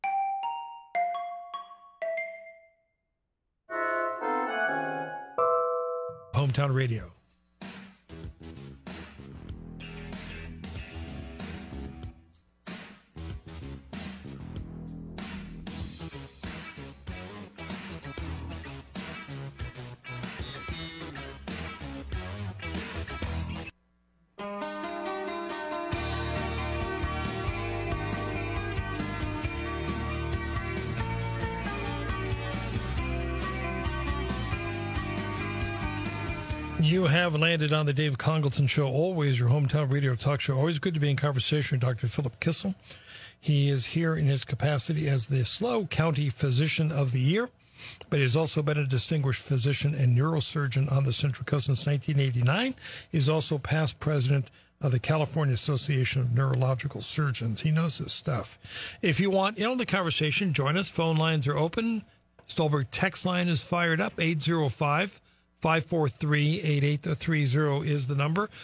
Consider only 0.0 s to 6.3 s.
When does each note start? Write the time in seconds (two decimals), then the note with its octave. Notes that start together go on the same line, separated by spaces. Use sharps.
0.04 G5
0.43 A#5
0.95 F5
1.15 C#6
1.54 C#6
2.02 E5
2.17 C7
3.71 G#2 F4 F#4 E5
4.21 F3 B3 C4 D#4 F4 A4
4.48 A3 A#3 F#5 G#5
4.68 C#2 C3 D#3 C#4 F#5 G#5
5.38 B4 E5 C6 D6 E6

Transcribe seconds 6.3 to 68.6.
Hometown Radio. You have landed on the Dave Congleton Show, always your hometown radio talk show. Always good to be in conversation with Dr. Philip Kissel. He is here in his capacity as the SLO County Physician of the Year, but he's also been a distinguished physician and neurosurgeon on the Central Coast since 1989. He's also past president of the California Association of Neurological Surgeons. He knows his stuff. If you want in on the conversation, join us. Phone lines are open. Stolberg text line is fired up, 805- 543 8830 is the number.